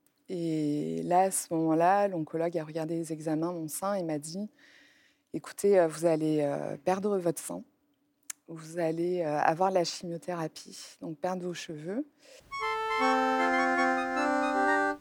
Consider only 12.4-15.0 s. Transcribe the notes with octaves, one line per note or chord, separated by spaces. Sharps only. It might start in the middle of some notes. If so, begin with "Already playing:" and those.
C#6
A4 C6
C6
C4 C#6
F4 C6
C6
C#6
C4 C#6
D#6
D4 E6
D#6
G4
A#5